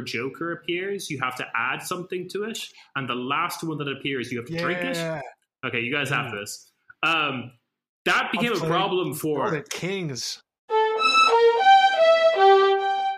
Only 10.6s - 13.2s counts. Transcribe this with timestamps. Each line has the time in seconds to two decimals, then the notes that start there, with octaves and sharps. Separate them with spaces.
10.70 A4
11.00 E6
11.32 A#4
11.61 G5
12.00 E5
12.38 G4
12.79 G5